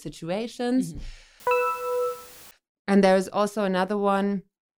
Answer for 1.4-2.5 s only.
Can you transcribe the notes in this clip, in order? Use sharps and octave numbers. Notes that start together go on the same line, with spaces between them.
B4 E6